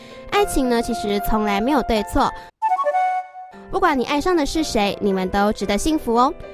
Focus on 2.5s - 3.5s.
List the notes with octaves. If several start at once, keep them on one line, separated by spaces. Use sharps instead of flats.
A5
F#5
C#6
D5
F#5